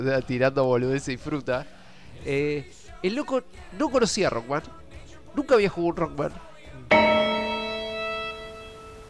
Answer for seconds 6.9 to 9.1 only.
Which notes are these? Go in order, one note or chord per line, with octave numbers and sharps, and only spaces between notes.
A3 D#5 E5 A#5 C#7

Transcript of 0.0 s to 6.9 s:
tirando boludeces y fruta, eh, el loco no conocía a Rockman, nunca había jugado un Rockman